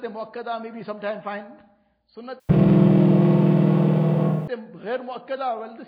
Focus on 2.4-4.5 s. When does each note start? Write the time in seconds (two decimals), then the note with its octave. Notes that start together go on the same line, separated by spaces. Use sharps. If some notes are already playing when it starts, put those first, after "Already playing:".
2.49 C3 D#3 F3 G3